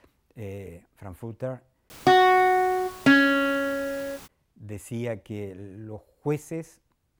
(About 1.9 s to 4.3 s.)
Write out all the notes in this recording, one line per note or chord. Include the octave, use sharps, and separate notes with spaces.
F#4
C#4